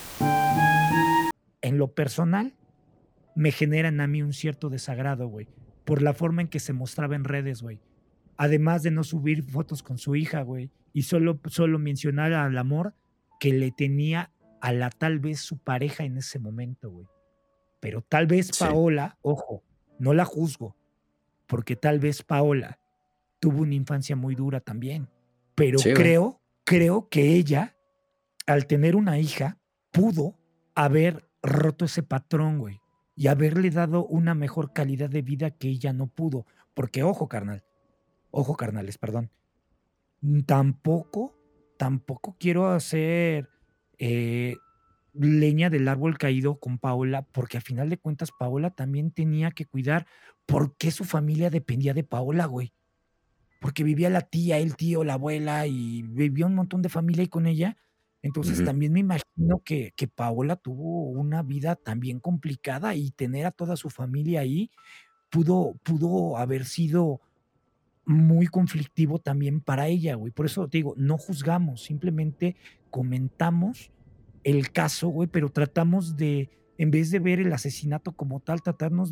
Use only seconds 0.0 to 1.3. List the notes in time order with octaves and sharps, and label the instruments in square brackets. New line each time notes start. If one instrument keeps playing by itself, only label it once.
[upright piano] D3 [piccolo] G5
[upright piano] D3
[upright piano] D#3 [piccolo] G#5
[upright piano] E3 [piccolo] A#5